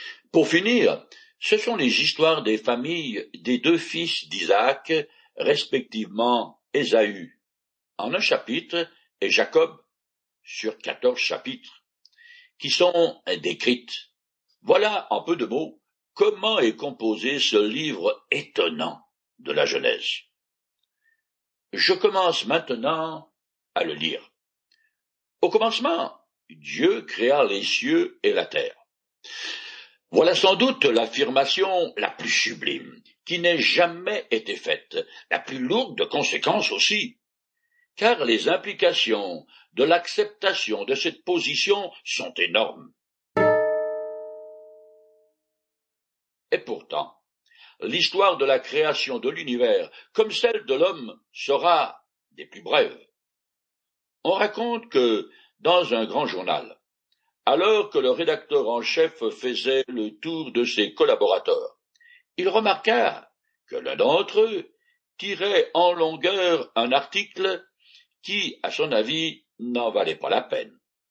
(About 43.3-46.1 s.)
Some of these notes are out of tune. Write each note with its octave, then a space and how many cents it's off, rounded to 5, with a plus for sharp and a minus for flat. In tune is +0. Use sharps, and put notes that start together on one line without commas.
D#4 +0 A4 +0